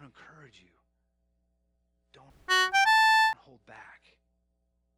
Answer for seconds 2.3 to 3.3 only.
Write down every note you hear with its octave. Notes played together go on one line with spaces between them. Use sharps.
F#4
G5
A5